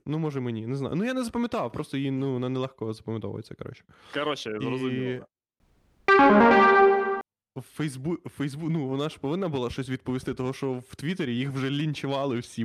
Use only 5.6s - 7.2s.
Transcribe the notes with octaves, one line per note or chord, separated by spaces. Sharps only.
G4
C#4
G#3
A#3
G4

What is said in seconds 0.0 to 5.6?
Ну, може мені, не знаю. Ну, я не запам'ятав, просто її ну, вона нелегко запам'ятовується, коротше. Коротше, І зрозуміло.